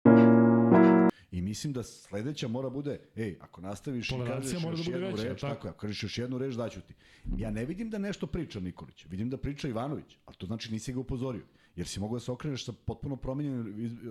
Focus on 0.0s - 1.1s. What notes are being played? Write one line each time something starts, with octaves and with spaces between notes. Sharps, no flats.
A#2 A#3 C#4 E4
F#3 A#3 E4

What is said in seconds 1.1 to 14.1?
i mislim da sledeća mora bude, ej, ako nastaviš i kažeš mora da još bude jednu veća, reč, tako? tako, ako kažeš još jednu reč daću ti. Ja ne vidim da nešto priča Nikolić, vidim da priča Ivanović, ali to znači nisi ga upozorio. Jer si mogao da se okreneš sa potpuno promenjenim iz,